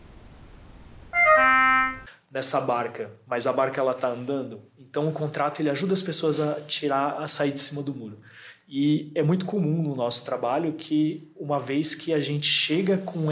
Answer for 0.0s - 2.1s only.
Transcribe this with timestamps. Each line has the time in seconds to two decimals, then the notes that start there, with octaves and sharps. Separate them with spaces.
1.14 F5
1.25 D#5
1.37 C4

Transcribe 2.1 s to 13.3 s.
nessa barca, mas a barca ela está andando. Então o contrato ele ajuda as pessoas a tirar, a sair de cima do muro. E é muito comum no nosso trabalho que, uma vez que a gente chega com